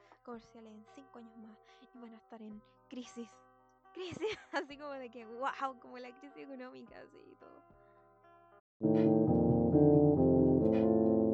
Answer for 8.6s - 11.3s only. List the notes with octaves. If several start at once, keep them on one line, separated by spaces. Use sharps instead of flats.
A2 D#3
D#3
F2 A#2
F2
D3 D#3
D#3
F2 C3
D#3
A2 C4
F4
C4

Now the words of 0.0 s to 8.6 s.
comerciales en cinco años más y van a estar en crisis. Crisis, así como de que, wow, como la crisis económica, así y todo.